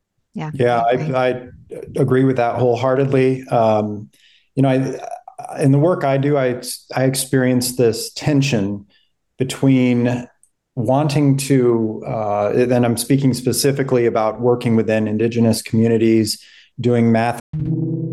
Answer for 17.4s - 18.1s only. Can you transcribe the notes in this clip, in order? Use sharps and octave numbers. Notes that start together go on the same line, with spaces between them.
D#3
C3
E3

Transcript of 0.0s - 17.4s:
Yeah. Yeah, I, I agree with that wholeheartedly. Um, you know, I, in the work I do, I, I experience this tension between wanting to, uh, then I'm speaking specifically about working within Indigenous communities, doing math